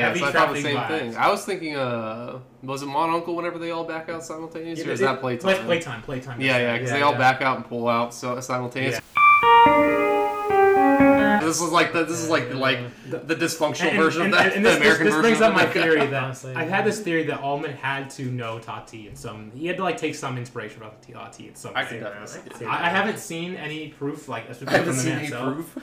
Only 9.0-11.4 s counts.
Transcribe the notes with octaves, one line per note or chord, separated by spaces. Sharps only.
D6
A#4
D4
G#4
G4
C#4
C#4
G#3